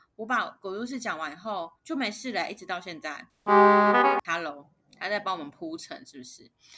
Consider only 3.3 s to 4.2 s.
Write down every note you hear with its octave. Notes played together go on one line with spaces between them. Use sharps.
G#3 G4
B3
C#4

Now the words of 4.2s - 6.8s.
Hello，他在帮我们铺陈，是不是？